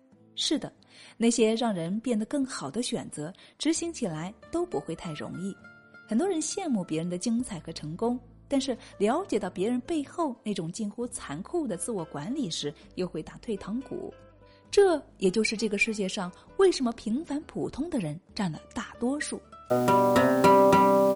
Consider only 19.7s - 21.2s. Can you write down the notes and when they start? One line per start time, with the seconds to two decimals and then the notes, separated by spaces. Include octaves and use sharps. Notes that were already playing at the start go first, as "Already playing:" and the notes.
Already playing: B2
19.88 G3
20.16 C3
20.44 G3
20.72 G3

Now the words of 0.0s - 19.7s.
是的，那些让人变得更好的选择，执行起来都不会太容易。很多人羡慕别人的精彩和成功，但是了解到别人背后那种近乎残酷的自我管理时，又会打退堂鼓。这也就是这个世界上为什么平凡普通的人占了大多数。